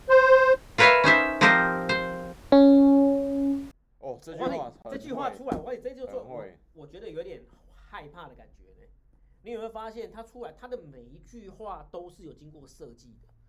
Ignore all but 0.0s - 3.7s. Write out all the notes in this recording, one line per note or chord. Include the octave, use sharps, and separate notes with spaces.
C5
F4 A#4 B4 C#5 E5 F5
C#4 D#4 C5 E5
F3 C4 G4 A#4 C5 D#5
C5
C#4